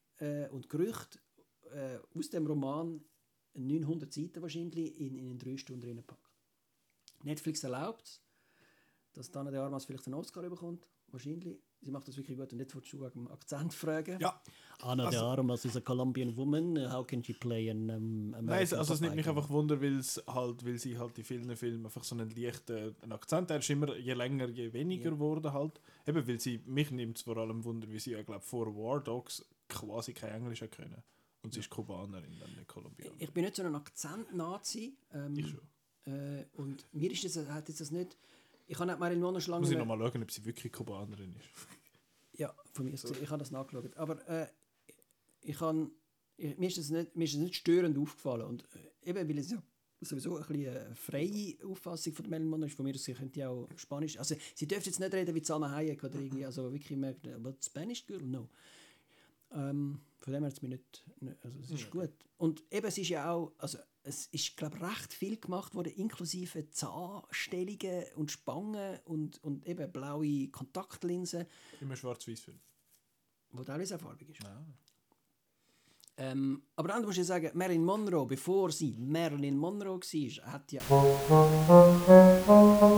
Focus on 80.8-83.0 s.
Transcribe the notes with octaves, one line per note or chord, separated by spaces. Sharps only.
C#3
D#3
F3
F#3
G#3
G#3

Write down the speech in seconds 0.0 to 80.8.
äh, und Gerüchte äh, aus dem Roman 900 Seiten wahrscheinlich in, in drei Stunden reingepackt. Netflix erlaubt es, dass Dana de Armas vielleicht einen Oscar bekommt. Wahrscheinlich. Sie macht das wirklich gut. Und jetzt willst du wegen Akzent fragen. Ja. Anna de Armas is a Colombian woman. How can she play an um, Nein, American also es nimmt mich einfach wunder, weil halt, weil sie halt in vielen Filmen einfach so einen leichten einen Akzent hat. Er ist immer je länger, je weniger geworden halt. Eben, weil sie, mich nimmt es vor allem wunder, wie sie ja, glaube vor War Dogs quasi kein Englisch hat können. Und sie ist Kubanerin, dann nicht Kolumbianerin. Ich bin nicht so ein Akzent-Nazi. Ähm, Ich schon. Äh, und mir ist das, hat jetzt das nicht... Ich habe nicht Marilyn Monroe schon lange Muss ich nochmal schauen, ob sie wirklich Kubanerin ist. Ja, von mir aus gesehen, ich habe das nachgeschaut. Aber äh, ich kann, ich, mir, ist das nicht, mir ist das nicht störend aufgefallen. Und äh, eben, weil es ja sowieso ein bisschen eine freie Auffassung von Marilyn Monroe ist, von mir aus, sie könnte ja auch Spanisch... Also sie dürfte jetzt nicht reden wie Salma Hayek oder irgendwie, also wirklich merkt, what Spanish girl? No. Ähm, von dem her hat es mir nicht, nicht also es ist gut. Und eben, es ist ja auch, also es ist, glaube recht viel gemacht worden, inklusive Zahnstellungen und Spangen und, und eben blaue Kontaktlinsen Immer schwarz-weiß-Film. wo teilweise auch farbig ist. Ähm, aber dann musst du sagen, Marilyn Monroe, bevor sie Marilyn Monroe war, hat die